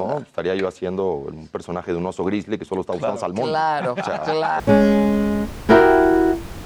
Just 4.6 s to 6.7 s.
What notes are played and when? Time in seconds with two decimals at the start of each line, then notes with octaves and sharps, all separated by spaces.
4.67 G#3 C#4
5.69 E4 F#4 G4 A#4 E5 G5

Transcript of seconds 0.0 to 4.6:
no, estaría yo haciendo un personaje de un oso grizzly que solo está buscando salmón. Claro, O sea, claro.